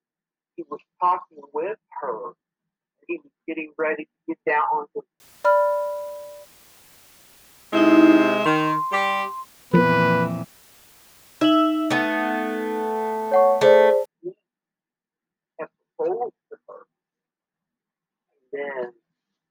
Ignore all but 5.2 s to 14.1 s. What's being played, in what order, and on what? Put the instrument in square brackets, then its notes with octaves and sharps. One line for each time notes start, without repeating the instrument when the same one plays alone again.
[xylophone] D5 B5 F6
[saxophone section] C3 G#3 E5 [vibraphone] D#4 E4
[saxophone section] D#3 [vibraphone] C6
[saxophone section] G3 G4
[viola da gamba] F2 A#2 E3 [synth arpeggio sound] F3 A#3 B3 [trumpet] B4
[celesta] D#4 F#7 [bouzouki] E5
[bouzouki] A3 B3
[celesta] C#5 F#5 C#6
[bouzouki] A3 [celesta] G#4 C5 D5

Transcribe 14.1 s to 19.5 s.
knees and propose to her. And then,